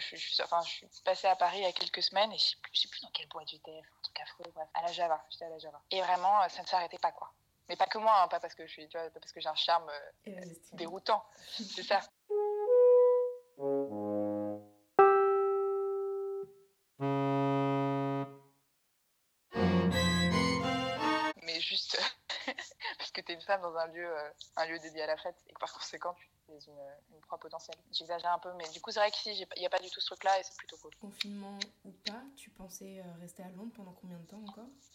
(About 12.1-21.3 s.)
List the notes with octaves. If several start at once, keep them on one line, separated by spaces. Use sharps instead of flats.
G#4
B4
C#3
G#2
G4 E6
C#3
F#2 F3 G3 A#3 F#4
B1 F2 F3 C5 G#6 B6
A1 C3 A#4 B4 C6 C#7
C4 F5
D#4 A4 C#6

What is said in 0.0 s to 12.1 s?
je, suis, enfin, je suis passée à Paris il y a quelques semaines et je sais plus, sais plus dans quelle boîte j'étais, un truc affreux, bref. À la Java, j'étais à la Java. Et vraiment, euh, ça ne s'arrêtait pas, quoi. Mais pas que moi, hein, pas parce que je suis, tu vois, parce que j'ai un charme euh, déroutant, c'est ça.